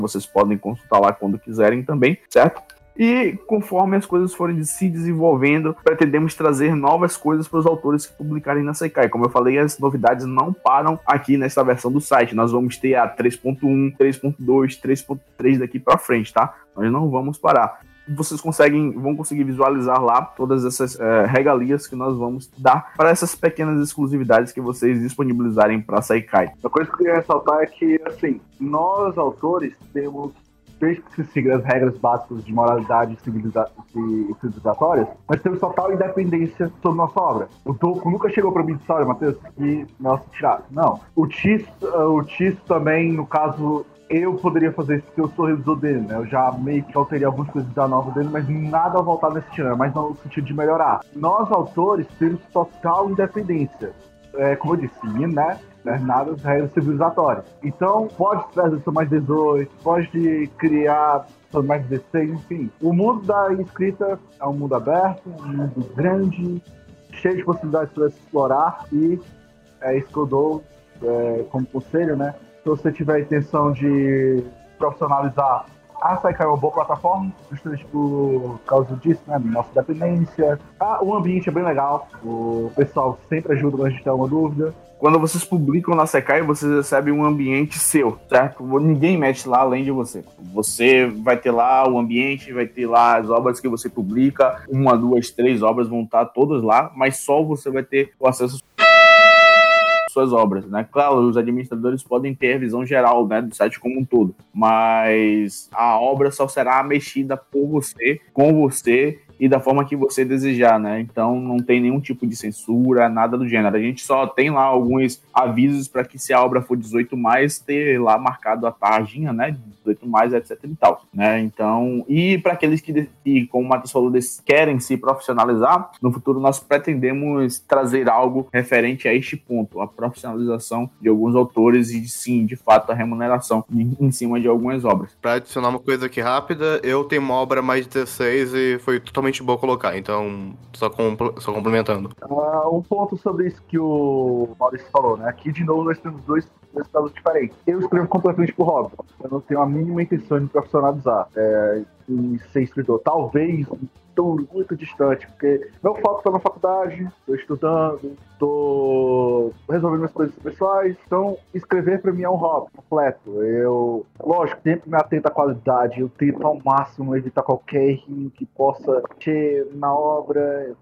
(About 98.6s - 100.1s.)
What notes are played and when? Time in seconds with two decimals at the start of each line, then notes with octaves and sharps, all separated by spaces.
98.79 E5